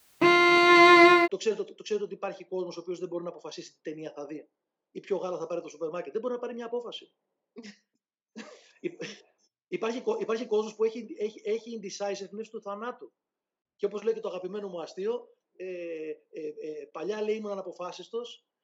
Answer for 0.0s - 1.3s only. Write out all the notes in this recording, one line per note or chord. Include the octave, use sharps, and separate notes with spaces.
F4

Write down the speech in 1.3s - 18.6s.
Το ξέρετε, το, το ξέρετε ότι υπάρχει κόσμος ο οποίος δεν μπορεί να αποφασίσει τι ταινία θα δει. Ή ποιο γάλα θα πάρει το σούπερ μάρκετ. Δεν μπορεί να πάρει μια απόφαση. υπάρχει, υπάρχει κόσμος που έχει, έχει, έχει indecisiveness του θανάτου. Και όπως λέει και το αγαπημένο μου αστείο, ε, ε, ε, παλιά λέει ήμουν αναποφάσιστος,